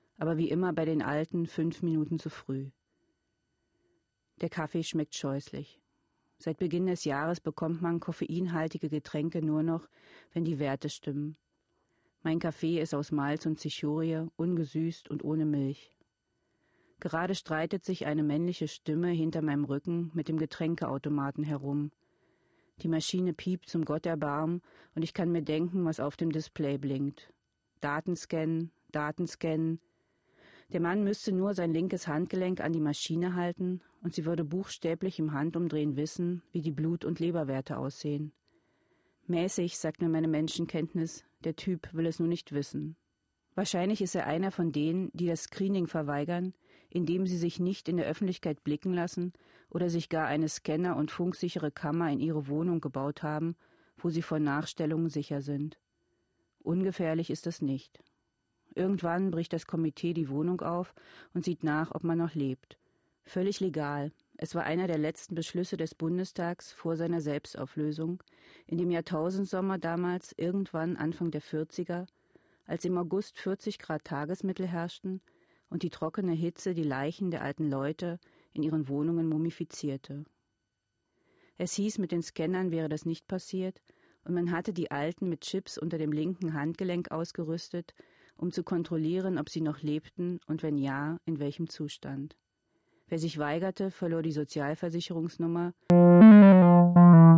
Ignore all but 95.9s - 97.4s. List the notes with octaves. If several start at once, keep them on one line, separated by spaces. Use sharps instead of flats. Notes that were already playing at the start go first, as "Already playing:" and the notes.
Already playing: F3
A3
G#3
G3
F#3
F3
F3
E3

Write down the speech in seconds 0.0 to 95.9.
aber wie immer bei den Alten fünf Minuten zu früh. Der Kaffee schmeckt scheußlich. Seit Beginn des Jahres bekommt man koffeinhaltige Getränke nur noch, wenn die Werte stimmen. Mein Kaffee ist aus Malz und Zichorie, ungesüßt und ohne Milch. Gerade streitet sich eine männliche Stimme hinter meinem Rücken mit dem Getränkeautomaten herum. Die Maschine piept zum Gott erbarm und ich kann mir denken, was auf dem Display blinkt. Datenscannen, Datenscannen. Der Mann müsste nur sein linkes Handgelenk an die Maschine halten und sie würde buchstäblich im Handumdrehen wissen, wie die Blut- und Leberwerte aussehen. Mäßig, sagt mir meine Menschenkenntnis, der Typ will es nur nicht wissen. Wahrscheinlich ist er einer von denen, die das Screening verweigern, indem sie sich nicht in der Öffentlichkeit blicken lassen oder sich gar eine Scanner- und funksichere Kammer in ihre Wohnung gebaut haben, wo sie vor Nachstellungen sicher sind. Ungefährlich ist es nicht. Irgendwann bricht das Komitee die Wohnung auf und sieht nach, ob man noch lebt. Völlig legal. Es war einer der letzten Beschlüsse des Bundestags vor seiner Selbstauflösung, in dem Jahrtausendsommer damals, irgendwann Anfang der 40er, als im August 40 Grad Tagesmittel herrschten und die trockene Hitze die Leichen der alten Leute in ihren Wohnungen mumifizierte. Es hieß, mit den Scannern wäre das nicht passiert, und man hatte die Alten mit Chips unter dem linken Handgelenk ausgerüstet, um zu kontrollieren, ob sie noch lebten und wenn ja, in welchem Zustand. Wer sich weigerte, verlor die Sozialversicherungsnummer